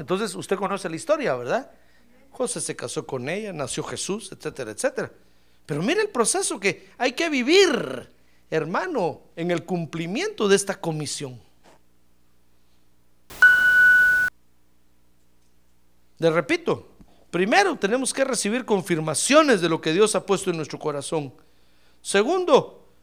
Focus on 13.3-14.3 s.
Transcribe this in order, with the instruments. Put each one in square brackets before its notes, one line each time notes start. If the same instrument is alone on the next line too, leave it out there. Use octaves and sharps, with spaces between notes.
[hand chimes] F#6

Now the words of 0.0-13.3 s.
Entonces usted conoce la historia, ¿verdad? José se casó con ella, nació Jesús, etcétera, etcétera. Pero mire el proceso que hay que vivir, hermano, en el cumplimiento de esta comisión.